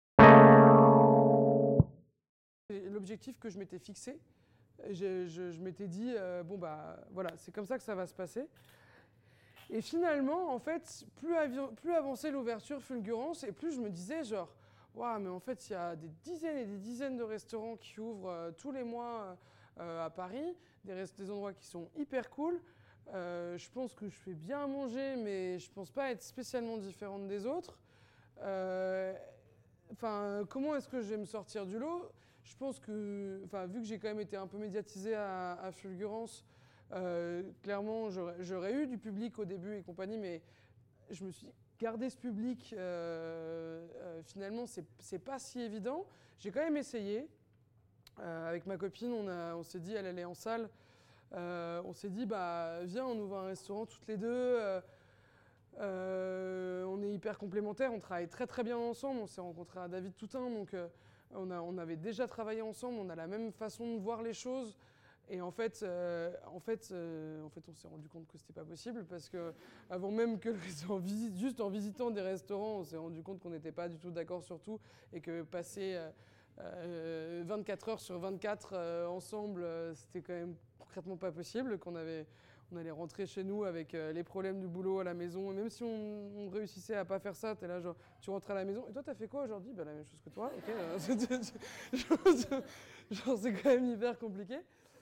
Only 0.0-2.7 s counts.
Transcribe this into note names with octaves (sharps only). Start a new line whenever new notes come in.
C#3 A3 A#3 D#5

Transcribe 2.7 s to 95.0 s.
l'objectif que je m'étais fixé. Je, m'étais dit, euh, bon, bah voilà, c'est comme ça que ça va se passer. Et finalement, en fait, plus, plus avançait l'ouverture Fulgurance, et plus je me disais, genre, waouh, mais en fait, il y a des dizaines et des dizaines de restaurants qui ouvrent euh, tous les mois à Paris, des, des, endroits qui sont hyper cool. Euh, je pense que je fais bien à manger, mais je pense pas être spécialement différente des autres. Euh, comment est-ce que je vais me sortir du lot? Je pense que, enfin, vu que j'ai quand même été un peu médiatisé à, Fulgurance, euh, clairement, j'aurais eu du public au début et compagnie, mais je me suis dit, garder ce public, finalement, c'est pas si évident. J'ai quand même essayé. Avec ma copine, on, on s'est dit, elle allait en salle. On s'est dit, bah, viens, on ouvre un restaurant toutes les deux. on est hyper complémentaires, on travaille très très bien ensemble. On s'est rencontrés à David Toutain, donc on, avait déjà travaillé ensemble. On a la même façon de voir les choses. Et en fait, euh, euh, on s'est rendu compte que c'était pas possible parce que avant même que en visite, juste en visitant des restaurants, on s'est rendu compte qu'on n'était pas du tout d'accord sur tout et que passer euh, 24 heures sur 24 ensemble, c'était quand même concrètement pas possible, qu'on avait on allait rentrer chez nous avec les problèmes du boulot à la maison. Et même si on, réussissait à pas faire ça, es là, genre, tu rentres à la maison. Et toi, tu as fait quoi aujourd'hui? Ben, La même chose que toi. Genre, c'est quand même hyper compliqué.